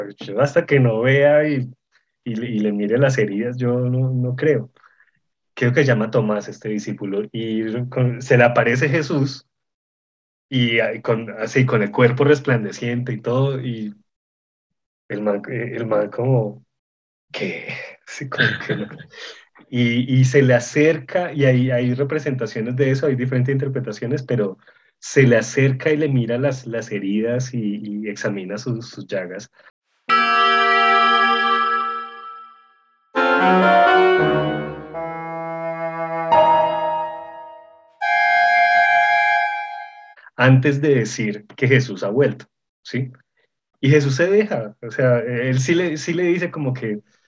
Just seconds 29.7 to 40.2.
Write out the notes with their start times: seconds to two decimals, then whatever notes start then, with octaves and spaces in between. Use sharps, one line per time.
30.10 A#3 G4 E6 G#6
33.16 C4 C#4 F4 A4 C5
33.40 F#3
33.61 D#4 F4 A#4 D5 F5
33.87 F#4
34.18 D2 D#3
34.94 E3
36.32 D#5 G#5 A#5
38.02 F5 G5 G#5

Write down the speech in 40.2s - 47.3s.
antes de decir que Jesús ha vuelto, ¿sí? Y Jesús se deja, o sea, él sí le, sí le dice como que,